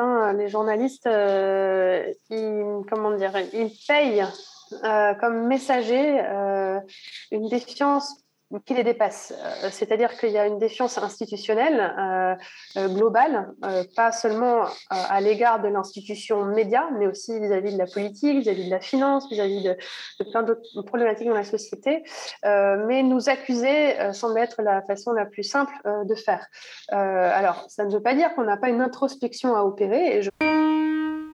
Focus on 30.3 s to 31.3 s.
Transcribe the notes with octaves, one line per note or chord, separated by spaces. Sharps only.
D#4 D7